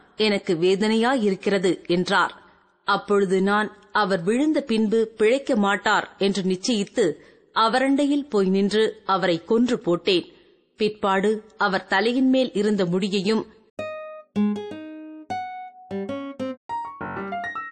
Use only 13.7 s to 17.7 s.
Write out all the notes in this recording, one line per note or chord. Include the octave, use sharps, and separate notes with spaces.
D#5
G#3
G#4
D#4
F#5
G3
C#4
C4
A#5
C#6
F#1
G3
F5
A#6
E6